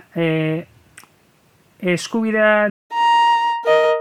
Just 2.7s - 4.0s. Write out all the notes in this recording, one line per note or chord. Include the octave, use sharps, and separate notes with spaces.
A#5
A#4 D#5